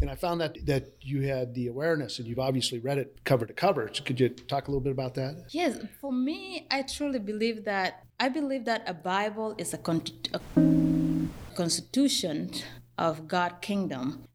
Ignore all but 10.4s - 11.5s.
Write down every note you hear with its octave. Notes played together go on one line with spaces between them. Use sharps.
E3 C4 C#4 D#4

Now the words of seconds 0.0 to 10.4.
And I found that that you had the awareness and you've obviously read it cover to cover. So could you talk a little bit about that? Yes. For me, I truly believe that I believe that a Bible is a, con- a